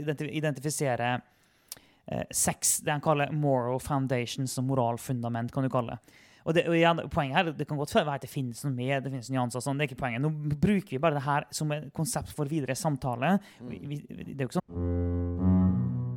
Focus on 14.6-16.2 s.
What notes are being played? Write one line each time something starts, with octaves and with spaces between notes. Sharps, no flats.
F2
F#2
B2